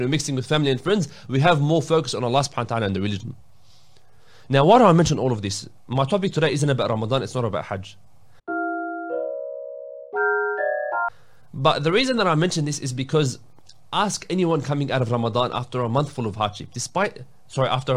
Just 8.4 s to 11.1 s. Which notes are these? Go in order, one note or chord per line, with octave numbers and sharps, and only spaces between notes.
E4 G4 F5 F6
B4 C#5 D#5
G#4 F#5 A#5 F6 G6
C5 D5 D#5 F#5 G#6 A6
F5 G#5 A#5 C6 F6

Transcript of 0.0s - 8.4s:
we're mixing with family and friends, we have more focus on Allah subhanahu wa ta'ala and the religion. Now, why do I mention all of this? My topic today isn't about Ramadan, it's not about Hajj.